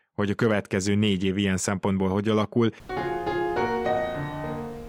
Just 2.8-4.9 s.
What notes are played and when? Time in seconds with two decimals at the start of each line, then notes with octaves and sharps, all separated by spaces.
2.89 F#4
2.96 F3 F4 G#4
3.26 F4 G#4
3.56 A#3 F#4 A#4
3.85 F2 D#5 F#5
4.15 D3
4.44 A#3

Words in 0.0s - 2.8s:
hogy a következő négy év ilyen szempontból hogy alakul.